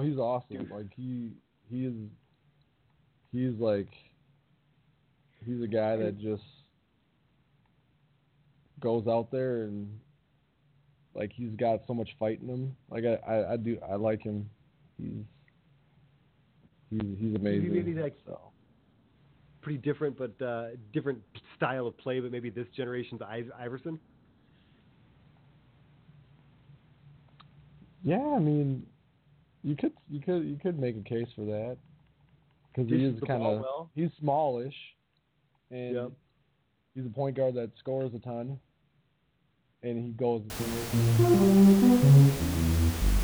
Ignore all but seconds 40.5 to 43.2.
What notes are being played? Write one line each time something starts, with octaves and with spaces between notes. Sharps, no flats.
A#2
A#2
F4
G3
B3
C#3
E2
G1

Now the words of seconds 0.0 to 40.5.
he's awesome. Like he he is he's like he's a guy that just goes out there and like he's got so much fight in him. Like I I, I do I like him. He's he's he's amazing. maybe like so. pretty different, but uh, different style of play. But maybe this generation's I- Iverson. Yeah, I mean, you could you could you could make a case for that because he is kind of well. he's smallish, and Yep. he's a point guard that scores a ton, and he goes